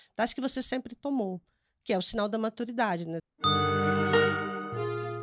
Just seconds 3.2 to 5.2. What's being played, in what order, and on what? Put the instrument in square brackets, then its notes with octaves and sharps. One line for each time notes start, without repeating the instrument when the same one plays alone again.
[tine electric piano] G2 D3 [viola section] D#3 G3 F#5 [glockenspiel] D#6
[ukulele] A#4
[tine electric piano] A#2 G#4 [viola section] F4